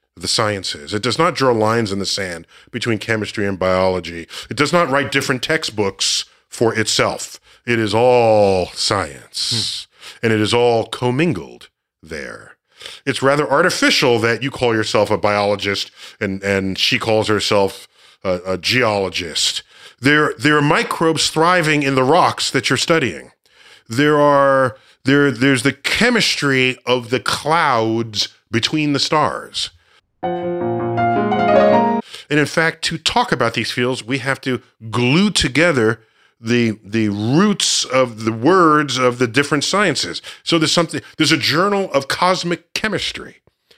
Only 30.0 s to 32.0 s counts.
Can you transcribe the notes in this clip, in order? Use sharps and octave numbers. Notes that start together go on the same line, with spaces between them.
F3 F#5
F3
A#2
A#2
A#2 F5
G#3
F#5
F3 F5
D#5
G#3 C#5
D#5
A#3 A#5